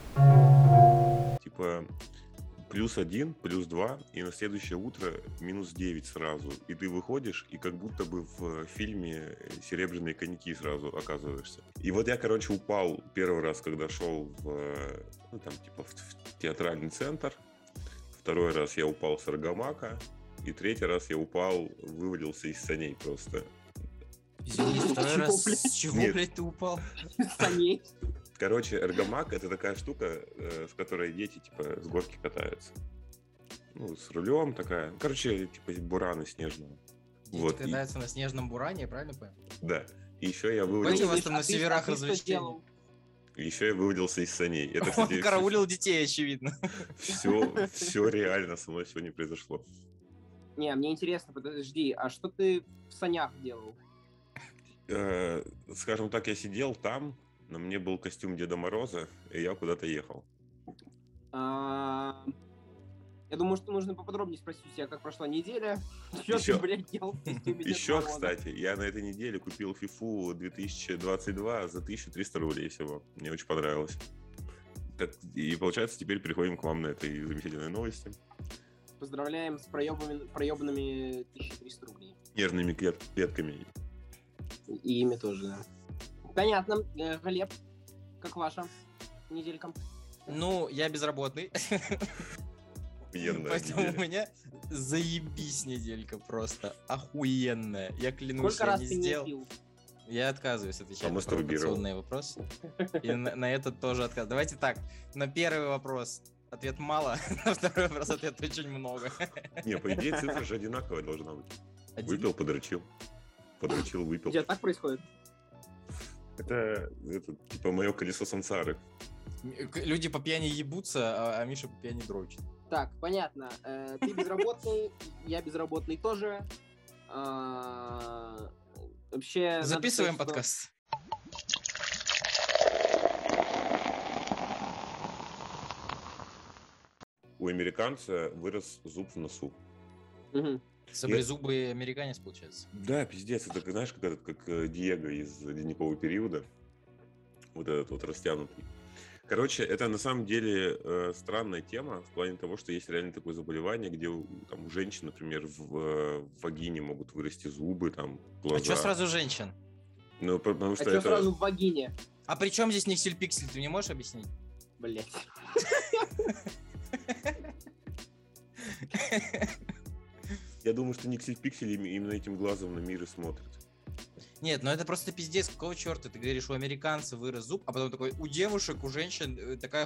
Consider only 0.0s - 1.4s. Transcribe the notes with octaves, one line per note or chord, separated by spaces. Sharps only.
C#3
B2
A#2
B2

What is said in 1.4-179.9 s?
Типа, плюс один, плюс два, и на следующее утро минус девять сразу. И ты выходишь, и как будто бы в фильме «Серебряные коньки» сразу оказываешься. И вот я, короче, упал первый раз, когда шел в, ну, там, типа, в, в театральный центр. Второй раз я упал с аргамака. И третий раз я упал, вывалился из саней просто. Извини, второй Чего, раз с чего, блядь, ты упал? Саней. Короче, эргомак это такая штука, э, с которой дети типа с горки катаются. Ну, с рулем такая. Короче, типа бураны снежного. Дети Вот, и- катаются на снежном буране, я правильно понял? Да. И еще я вывалился, вас там на северах развлечений. еще я вывалился из саней. Это, Он кстати, караулил детей, очевидно. все, все реально со мной сегодня произошло. Не, мне интересно, подожди, а что ты в санях делал? Э, скажем так, я сидел там, на мне был костюм Деда Мороза, и я куда-то ехал. А, Я думаю, что нужно поподробнее спросить у тебя, как прошла неделя. Что Ещё- ты, блядь, делал в костюме Деда Еще, Мороза? кстати, я на этой неделе купил FIFA 2022 за 1300 рублей всего. Мне очень понравилось. И получается, теперь переходим к вам на этой замечательной новости. Поздравляем с проебанными, проебанными 1300 рублей. Нервными клет- клетками. И ими тоже, да. Понятно. Э, Глеб, как ваша неделька? Ну, я безработный, Охуенная поэтому у меня заебись неделька просто. Охуенная. Я клянусь, Сколько я раз не ты не сделал. пил? Я отказываюсь отвечать А на провокационные вопросы. И на, на этот тоже отказ. Давайте так. На первый вопрос ответ мало, на второй вопрос ответ очень много. Не, по идее, цифра же одинаковая должна быть. Один. Выпил, подрочил. Подрочил, У выпил. тебя так происходит? Это, это типа мое колесо сансары. Люди по пьяни ебутся, а, а Миша по пьяни дрочит. Так, понятно. Э, ты безработный, я безработный тоже. А, Вообще... Записываем сказать, подкаст. У американца вырос зуб в носу. Мгм. Саблезубый американец, получается. Да, пиздец, это, знаешь, как, этот, как э, Диего из ледникового периода. Вот этот вот растянутый. Короче, это на самом деле э, странная тема в плане того, что есть реально такое заболевание, где у, там, у женщин, например, в, э, в вагине могут вырасти зубы, там, глаза. А что сразу женщин? Ну, потому А что что это... сразу в вагине? А при чем здесь Никсель Пиксель, ты мне можешь объяснить? Блять. Я думаю, что Никсель Пиксель им- именно этим глазом на мир и смотрит. Нет, ну это просто пиздец, какого черта? Ты говоришь, у американца вырос зуб, а потом такой, у девушек, у женщин э, такая